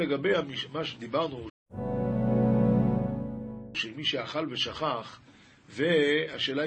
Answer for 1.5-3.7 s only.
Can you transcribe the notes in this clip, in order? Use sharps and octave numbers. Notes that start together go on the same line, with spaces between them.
G1 B2 F#3 A3 B3 C#4